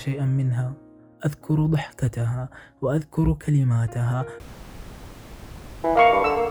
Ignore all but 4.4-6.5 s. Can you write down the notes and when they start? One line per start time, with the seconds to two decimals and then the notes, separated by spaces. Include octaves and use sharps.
5.84 E3
5.95 A#3 D#5 F5 C#6
6.12 G2
6.24 D3 E6
6.37 A#3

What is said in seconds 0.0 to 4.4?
شيئا منها. أذكر ضحكتها وأذكر كلماتها